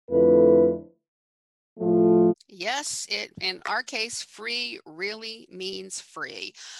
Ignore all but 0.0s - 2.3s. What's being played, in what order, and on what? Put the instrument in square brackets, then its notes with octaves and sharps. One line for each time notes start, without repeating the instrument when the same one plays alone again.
[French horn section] F2 D3 A3 E4 B4
A2 F3 A3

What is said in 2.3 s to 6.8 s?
Yes, it in our case, free really means free.